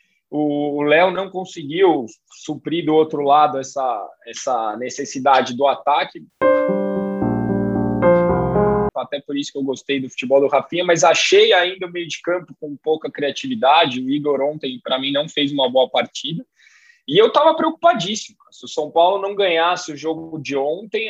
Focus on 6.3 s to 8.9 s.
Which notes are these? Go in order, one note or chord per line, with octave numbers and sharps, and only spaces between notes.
D4 C5
G3
G3
A#1
G3
A#1
F3 C5
C2
G#3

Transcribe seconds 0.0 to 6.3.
o Léo não conseguiu suprir do outro lado essa, essa necessidade do ataque,